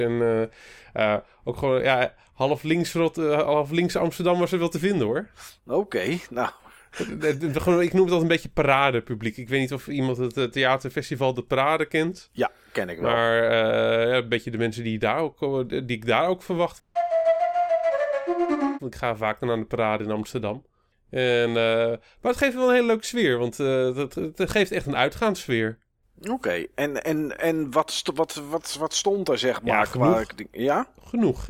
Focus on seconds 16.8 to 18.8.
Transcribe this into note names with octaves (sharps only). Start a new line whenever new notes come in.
F5
E5
E5
F5
F5
E5
E5
C#5
D5
C#5
F4
F4
D4
C#4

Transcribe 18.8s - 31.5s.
Want ik ga vaak dan aan de parade in Amsterdam. En, eh, maar het geeft wel een hele leuke sfeer. Want eh, het, het geeft echt een uitgaanssfeer. Oké, en, en, en wat, st- wat, wat, wat stond er, zeg maar? Ja, qua, genoeg. ja? Genoeg.